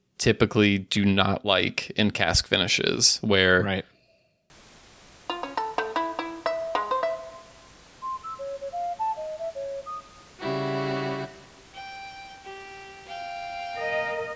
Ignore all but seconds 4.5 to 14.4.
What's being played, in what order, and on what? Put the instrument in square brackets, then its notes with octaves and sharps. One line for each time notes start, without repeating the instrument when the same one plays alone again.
[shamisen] F4
C#4
A4
A3
E4
E4
E5
G#3
C5
E5
[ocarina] C6
E6
C#5
C#5
F5
A5
D#5
E5
C#5
D#6
[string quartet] C#3 G3 E4 F#4
[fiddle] G5
G4
F5 G5
[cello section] A#4 D#5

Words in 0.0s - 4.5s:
typically do not like in cask finishes, where Right.